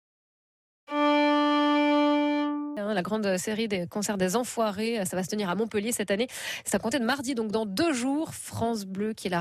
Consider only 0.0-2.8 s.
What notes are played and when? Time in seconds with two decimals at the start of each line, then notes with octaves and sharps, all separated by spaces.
0.92 D4 D5